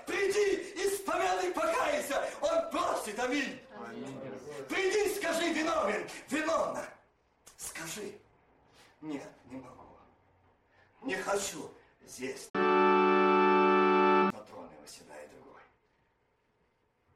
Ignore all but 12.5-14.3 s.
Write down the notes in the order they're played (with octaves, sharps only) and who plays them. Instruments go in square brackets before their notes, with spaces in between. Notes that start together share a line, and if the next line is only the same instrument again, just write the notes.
[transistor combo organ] G3 D4 F#4 A4 E6